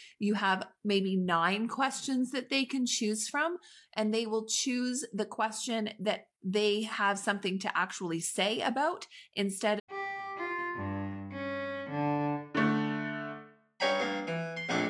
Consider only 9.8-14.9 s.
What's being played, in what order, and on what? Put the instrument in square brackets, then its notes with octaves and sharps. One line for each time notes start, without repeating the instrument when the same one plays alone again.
[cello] G4
F4
G2
C#4
D3
[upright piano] D3 A3
[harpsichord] G2 C#4 C#5 G5 A#5 B5
G2 A#3
E3
C6
A#1 F2 A#2 A3 D4